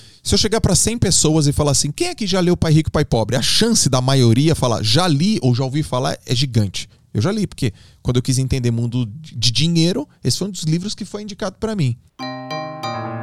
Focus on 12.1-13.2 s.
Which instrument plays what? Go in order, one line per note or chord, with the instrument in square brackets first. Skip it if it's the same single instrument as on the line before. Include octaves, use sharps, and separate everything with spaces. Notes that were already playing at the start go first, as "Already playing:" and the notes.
[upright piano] C3 [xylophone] D#5 G5 C6
[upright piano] D#3 [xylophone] D#5 G5 C6
[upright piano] A#2 [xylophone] D#5 G5 C6 D#6
[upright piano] A2
A#2